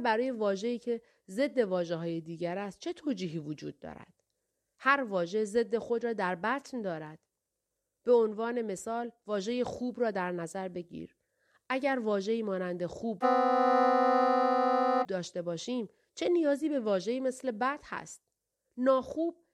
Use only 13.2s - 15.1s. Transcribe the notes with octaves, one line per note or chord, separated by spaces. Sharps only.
B3 C4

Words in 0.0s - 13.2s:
برای واژه‌ای که ضد واجه های دیگر است چه توجیهی وجود دارد؟ هر واژه ضد خود را در بطن دارد. به عنوان مثال واژه خوب را در نظر بگیر. اگر واژه‌ای مانند خوب